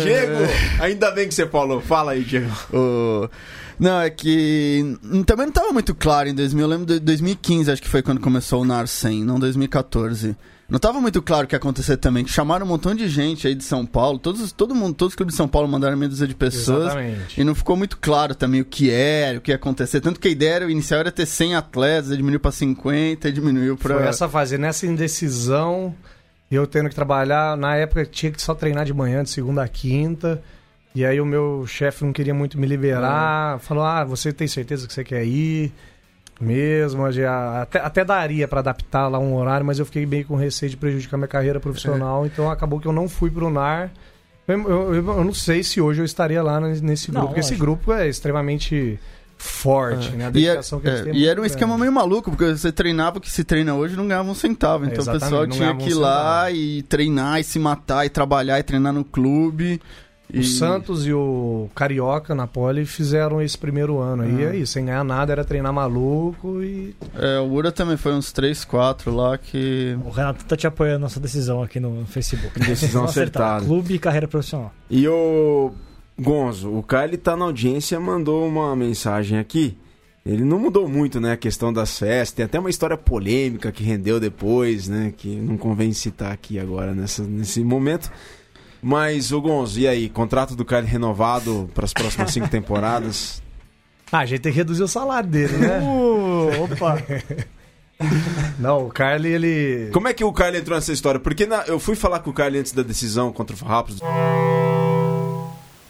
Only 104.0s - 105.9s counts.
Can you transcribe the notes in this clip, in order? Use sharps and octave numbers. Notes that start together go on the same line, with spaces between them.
C3 E3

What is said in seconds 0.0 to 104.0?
Diego. Ainda bem que você falou. Fala aí, Diego. o- Não, é que também não tava muito claro em 2000. Eu lembro de 2015, acho que foi quando começou o NAR 100, não 2014. Não tava muito claro o que ia acontecer também. Chamaram um montão de gente aí de São Paulo. Todos, todo mundo, todos os clubes de São Paulo mandaram meia dúzia de pessoas. Exatamente. E não ficou muito claro também o que era, o que ia acontecer. Tanto que a ideia era, inicial era ter 100 atletas, diminuiu pra 50, aí diminuiu pra... Foi essa fase, nessa indecisão, eu tendo que trabalhar, na época tinha que só treinar de manhã, de segunda a quinta. E aí o meu chefe não queria muito me liberar, falou: "Ah, você tem certeza que você quer ir?" Mesmo, até, até daria para adaptar lá um horário, mas eu fiquei bem com receio de prejudicar minha carreira profissional, então acabou que eu não fui pro NAR. Eu, eu- eu- não sei se hoje eu estaria lá nesse Não, grupo, porque esse grupo é extremamente forte, né? A E, era- dedicação que eles é, têm é e era um esquema grande. meio maluco, porque você treinava o que se treina hoje e não ganhava um centavo. Então o pessoal não tinha que ir um lá e treinar e se matar e trabalhar e treinar no clube. O E- Santos e o Carioca na Poli fizeram esse primeiro ano aí, Ah. aí, sem ganhar nada, era treinar maluco e. É, o Ura também foi uns 3, 4 lá que. O Renato tá te apoiando nossa decisão aqui no Facebook. Decisão acertada. Clube e carreira profissional. E o Gonzo, o Caio ele tá na audiência, mandou uma mensagem aqui. Ele não mudou muito, né, a questão das festas. Tem até uma história polêmica que rendeu depois, né, que não convém citar aqui agora nessa, nesse momento. Mas, o Gonzo, e aí? Contrato do Caio renovado para as próximas cinco temporadas? Ah, a gente tem que reduzir o salário dele, né? Uh, opa! Não, o Carly, ele. Como é que o Caio entrou nessa história? Porque na- eu fui falar com o Caio antes da decisão contra o Farrapos do